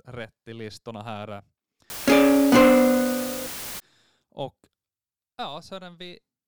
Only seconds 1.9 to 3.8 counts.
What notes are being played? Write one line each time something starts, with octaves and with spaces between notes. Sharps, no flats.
C#4 G#4 D5
B3 D4 C5